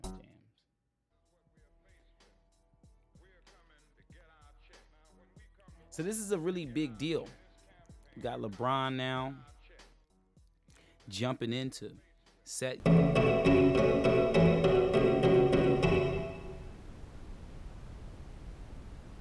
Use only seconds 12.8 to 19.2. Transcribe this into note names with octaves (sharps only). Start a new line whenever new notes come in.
E2 C#3 A3
B1 B2 A3 E4
F#2 C#3 F#3 C#4 E4
B2 A3 C#4
B2 A3 E4
F#2 E3 A3 C#4 E4
B1 B2 F#3
C#2 B2 A3
C#2 B2 F#3
C#2 B2 F#3
F#2 C#3 F#3 C#4 E4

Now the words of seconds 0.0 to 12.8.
my jams? So this is a really big deal. We got LeBron now jumping into set